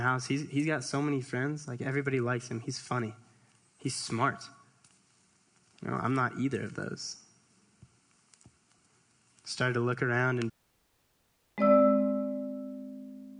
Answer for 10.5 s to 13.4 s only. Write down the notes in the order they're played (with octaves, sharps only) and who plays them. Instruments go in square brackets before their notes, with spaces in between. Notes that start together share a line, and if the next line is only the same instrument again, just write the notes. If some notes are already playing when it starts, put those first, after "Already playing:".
[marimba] G#3 C4 D5 E6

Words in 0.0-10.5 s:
house, he's, he's got so many friends. Like, everybody likes him. He's funny. He's smart. You know, I'm not either of those. Started to look around and